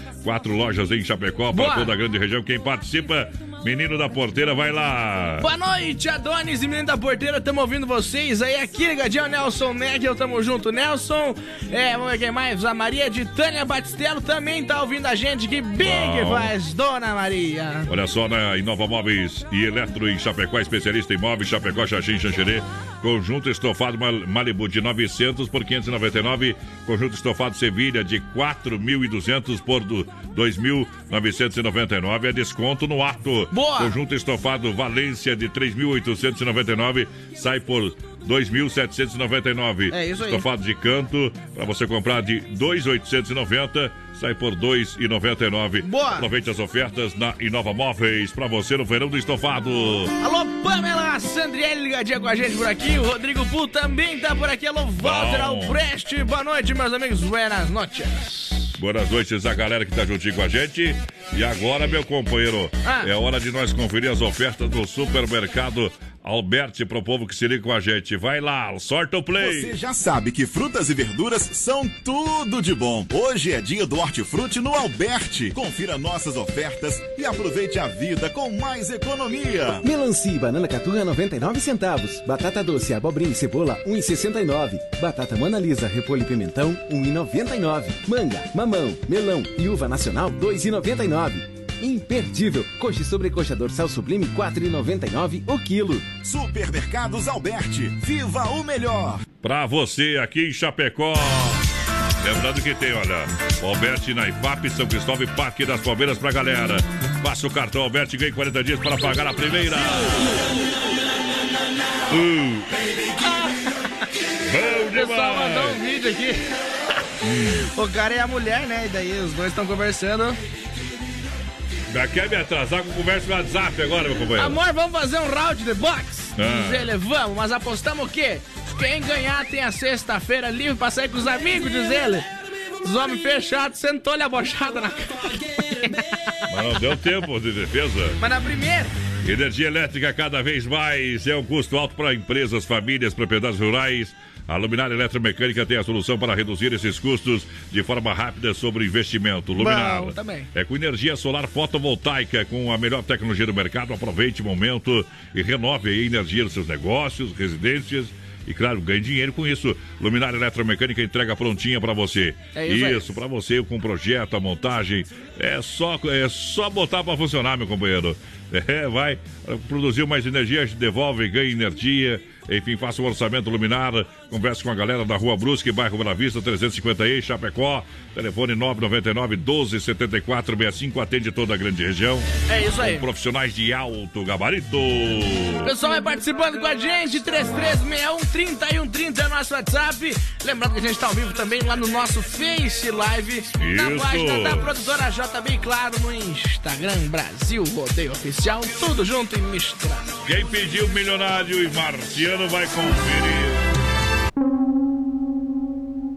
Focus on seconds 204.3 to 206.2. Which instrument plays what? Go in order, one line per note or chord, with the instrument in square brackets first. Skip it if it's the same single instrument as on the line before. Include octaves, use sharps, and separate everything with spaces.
[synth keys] C4 C#4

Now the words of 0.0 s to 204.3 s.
Quatro lojas em Chapecó para Boa. toda a grande região. Quem participa, menino da porteira, vai lá. Boa noite, Adonis e menino da porteira, tamo ouvindo vocês aí aqui, ligadinho, Nelson Negel, tamo junto, Nelson, é, vamos ver quem mais, a Maria de Tânia Batistello também tá ouvindo a gente, que big faz, Dona Maria. Olha só, na Inova Móveis e Eletro em Chapecó, especialista em móveis, Chapecó, Xaxim, Xanxerê. Conjunto estofado Mal- Malibu de 900 por 599. Conjunto estofado Sevilha de 4.200 por do- 2.999. É desconto no ato. Boa! Conjunto estofado Valência de 3.899. Sai por 2.799. É isso aí. Estofado de canto, para você comprar de 2.890, sai por 2.099. Boa! Aproveite as ofertas na Inova Móveis para você no verão do estofado. Alô, Pamela Sandriele ligadinha com a gente por aqui. O Rodrigo Pu também tá por aqui. Alô, Walter Bom. Alpreste. Boa noite, meus amigos. Buenas noches. Boas noites a galera que tá juntinho com a gente. E agora, meu companheiro, Ah. é hora de nós conferir as ofertas do supermercado Alberti pro povo que se liga com a gente. Vai lá, sorta o play. Você já sabe que frutas e verduras são tudo de bom. Hoje é dia do hortifruti no Alberti. Confira nossas ofertas e aproveite a vida com mais economia. Melancia e banana caturra 99 centavos. Batata doce, abobrinha e cebola 1,69. Batata Mona Lisa, repolho e pimentão 1,99. Manga, mamão, melão e uva nacional 2,99. Imperdível. Coxa e sobrecoxa dorsal sublime 4,99 o quilo. Supermercados Alberti. Viva o melhor. Pra você aqui em Chapecó. Lembrando que tem, olha, Alberti na IFAP, São Cristóvão e Parque das Palmeiras pra galera. Passa o cartão Alberti e ganhe 40 dias para pagar a primeira. Uh. Bom O pessoal demais. mandou um vídeo aqui. O cara é a mulher, né? E daí os dois estão conversando. Já quer me atrasar com conversa no WhatsApp agora, meu companheiro? Amor, vamos fazer um round de boxe? Ah. Diz ele, vamos, mas apostamos o quê? Quem ganhar tem a sexta-feira livre pra sair com os amigos, diz ele. Os homens fechados, sentou-lhe a bochada na cara. Mas não deu tempo de defesa. Mas na primeira, Energia elétrica cada vez mais é um custo alto para empresas, famílias, propriedades rurais. A Luminar Eletromecânica tem a solução para reduzir esses custos de forma rápida sobre investimento. Luminar Bom, também. é com energia solar fotovoltaica, com a melhor tecnologia do mercado. Aproveite o momento e renove a energia dos seus negócios, residências. E claro, ganhe dinheiro com isso. Luminar Eletromecânica entrega prontinha para você. É isso. Isso, para você com o projeto, a montagem. É só, é só botar para funcionar, meu companheiro. É, vai. Produziu mais energia, a gente devolve, ganha energia. Enfim, faça um orçamento luminar. Converse com a galera da Rua Brusque, bairro Bela Vista, 350E, Chapecó. Telefone 999 1274 65. Atende toda a grande região. É isso aí. Com profissionais de alto gabarito. o pessoal vai participando com a gente. 3361-3130 é nosso WhatsApp. Lembrando que a gente tá ao vivo também lá no nosso Face Live. Na Isso. página da produtora JB, claro, no Instagram Brasil Rodeio Oficial. Tudo junto e misturado. Quem pediu milionário e Marciano vai conferir.